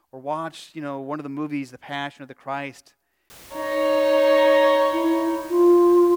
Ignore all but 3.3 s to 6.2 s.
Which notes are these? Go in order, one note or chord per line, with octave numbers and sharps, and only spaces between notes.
D#4 C#5
E4
F4